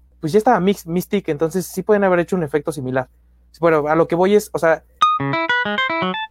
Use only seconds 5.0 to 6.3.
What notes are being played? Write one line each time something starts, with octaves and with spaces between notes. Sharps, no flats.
D#6
C#3
E4
B4
G#3
C5
E4
F#3
A5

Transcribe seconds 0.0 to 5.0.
pues ya estaba Mix, Mystic, entonces sí pueden haber hecho un efecto similar. Bueno, a lo que voy es, o sea,